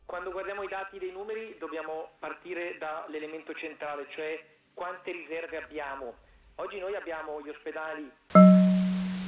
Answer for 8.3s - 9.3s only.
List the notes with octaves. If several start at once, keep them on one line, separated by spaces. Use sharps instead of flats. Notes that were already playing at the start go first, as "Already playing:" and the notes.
F#3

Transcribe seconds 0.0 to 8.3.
Quando guardiamo i dati dei numeri dobbiamo partire dall'elemento centrale, cioè quante riserve abbiamo. Oggi noi abbiamo gli ospedali